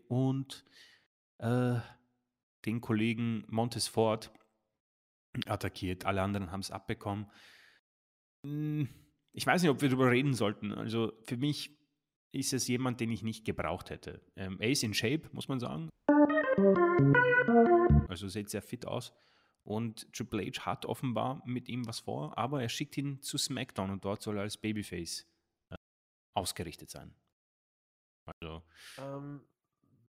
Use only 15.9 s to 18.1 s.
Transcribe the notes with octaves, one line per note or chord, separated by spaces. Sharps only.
D4
D#5
C5
G3
F4
C#3
B4
A#3
F4
D2